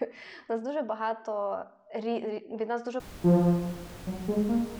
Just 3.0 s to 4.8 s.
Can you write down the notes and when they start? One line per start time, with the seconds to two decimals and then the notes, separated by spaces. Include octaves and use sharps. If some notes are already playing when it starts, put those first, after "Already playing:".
3.24 F3
4.07 F#3
4.28 G#3
4.48 A#3